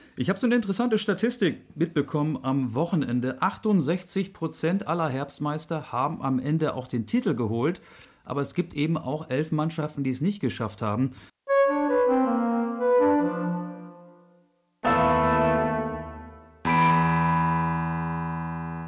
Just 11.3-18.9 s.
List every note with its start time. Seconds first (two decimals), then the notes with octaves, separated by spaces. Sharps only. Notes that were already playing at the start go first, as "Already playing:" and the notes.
11.49 C#5
11.68 D4
11.89 B4
12.08 C4
12.26 A#3
12.79 B4
13.00 D4
13.22 F3
14.85 D#2 A3 B3 E4 F5 E6 A6
16.65 E2 B5 D7